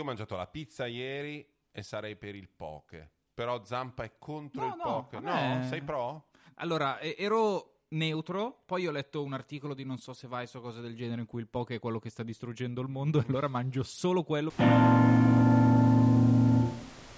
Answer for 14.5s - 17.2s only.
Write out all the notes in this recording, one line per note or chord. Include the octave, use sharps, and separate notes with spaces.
E2 A#2 C4 D4 D#4 F4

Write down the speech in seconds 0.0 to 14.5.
mangiato la pizza ieri e sarei per il poke. Però Zampa è contro No, il no, poke. No, sei pro? Allora, ero neutro, poi ho letto un articolo di non so se vai o cose del genere in cui il poke è quello che sta distruggendo il mondo e allora mangio solo quello